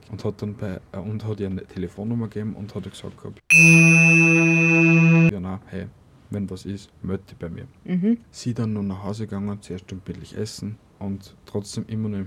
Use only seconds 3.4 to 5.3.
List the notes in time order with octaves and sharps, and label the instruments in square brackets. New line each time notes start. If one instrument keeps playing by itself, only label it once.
[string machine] E3 [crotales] D#7 E7